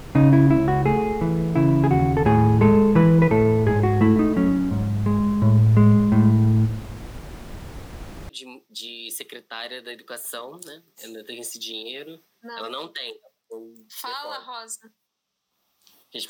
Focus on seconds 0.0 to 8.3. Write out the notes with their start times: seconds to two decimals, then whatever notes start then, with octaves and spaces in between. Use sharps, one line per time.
0.15 C#3 D#4
0.33 E4
0.50 C#2 E4
0.68 F#4
0.85 A3 G#4
1.21 E3
1.56 C#3 E4
1.84 G#4
1.91 D#2 F#4
2.17 A4
2.26 A2 G#4
2.61 G#3 A4
2.95 E3 B4
3.22 B4
3.31 A2 A4
3.66 G#2 G#4
3.83 F#4
4.01 A3 E4
4.19 D#4
4.36 F#3 C#4
4.71 G#2
5.06 G#3
5.42 A2
5.77 G#3
6.12 A2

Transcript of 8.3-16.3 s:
de, de secretária da educação, né? Ainda tem esse dinheiro. Não. Ela não tem. Fala, Rosa. Gente,